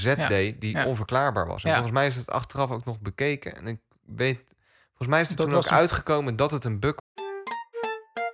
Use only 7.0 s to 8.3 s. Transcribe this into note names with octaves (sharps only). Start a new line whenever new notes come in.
G4 A5
C6
A#5
A#4
A4 A5
A#4 F5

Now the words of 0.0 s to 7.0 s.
zet Ja. deed die Ja. onverklaarbaar was. En Ja. volgens mij is het achteraf ook nog bekeken. En ik weet, volgens mij is het Dat toen ook een- uitgekomen dat het een bug